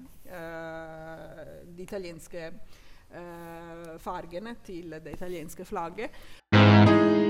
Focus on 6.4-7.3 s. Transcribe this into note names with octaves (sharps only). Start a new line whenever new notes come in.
G#2 E3 C4 E4
A2 G#3 D#4 G#4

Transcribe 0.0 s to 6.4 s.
uh, de italienske uh, fargene til det italienske flagget.